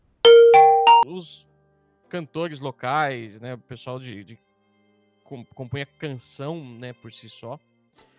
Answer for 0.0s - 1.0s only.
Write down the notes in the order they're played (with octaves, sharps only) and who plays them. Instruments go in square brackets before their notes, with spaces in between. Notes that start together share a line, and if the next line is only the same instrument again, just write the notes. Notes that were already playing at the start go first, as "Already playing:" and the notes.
[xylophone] A#4
G5
A#5